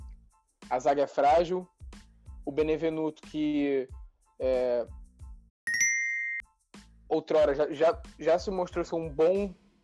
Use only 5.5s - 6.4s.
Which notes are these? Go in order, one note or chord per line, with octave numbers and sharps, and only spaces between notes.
A#6
B6
C7